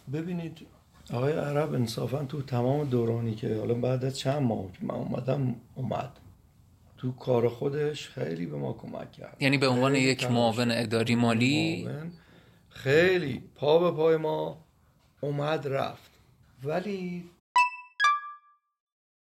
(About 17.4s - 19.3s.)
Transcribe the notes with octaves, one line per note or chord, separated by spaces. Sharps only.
B5 E7
D6 G#6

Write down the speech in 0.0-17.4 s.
ببینید آقای عرب انصافا تو تمام دورانی که حالا بعد از چند ماه که من اومدم اومد. تو کار خودش خیلی به ما کمک کرد. یعنی به عنوان یک معاون. اداری مالی؟ معاون. خیلی پا به پای ما اومد رفت. ولی